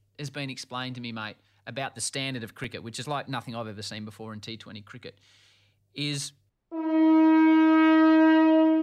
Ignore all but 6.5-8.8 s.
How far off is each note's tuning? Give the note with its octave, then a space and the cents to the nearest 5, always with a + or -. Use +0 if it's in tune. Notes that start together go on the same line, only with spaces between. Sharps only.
D#4 +35